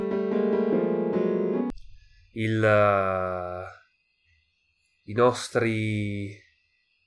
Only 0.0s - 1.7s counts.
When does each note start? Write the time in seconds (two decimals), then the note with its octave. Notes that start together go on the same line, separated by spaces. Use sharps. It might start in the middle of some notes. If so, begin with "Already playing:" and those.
Already playing: G3 A3
0.11 G3 A3
0.31 G#3 A#3
0.52 G3 A3
0.72 F3 G3
1.13 F#3 G#3
1.53 B3 C#4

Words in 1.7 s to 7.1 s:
il, eh, i nostri